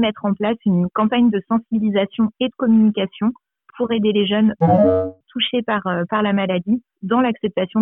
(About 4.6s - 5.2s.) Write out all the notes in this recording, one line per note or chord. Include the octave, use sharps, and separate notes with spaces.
E3
G#2
F#3
G#3
F#2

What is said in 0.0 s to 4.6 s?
mettre en place une campagne de sensibilisation et de communication pour aider les jeunes